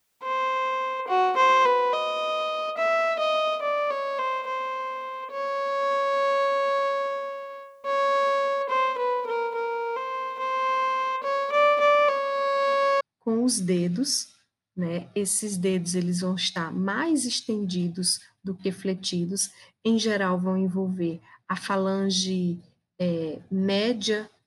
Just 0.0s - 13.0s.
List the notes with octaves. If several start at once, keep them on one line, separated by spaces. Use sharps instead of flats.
C5
F#4
C5
B4
D#5
E5
D#5
D5
C#5
C5
C5
C#5
C#5
C5
B4
A#4
A#4
C5
C5
C#5
D5
D5
C#5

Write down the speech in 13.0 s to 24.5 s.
com os dedos, né? Esses dedos eles vão estar mais estendidos do que fletidos. Em geral, vão envolver a falange é, média,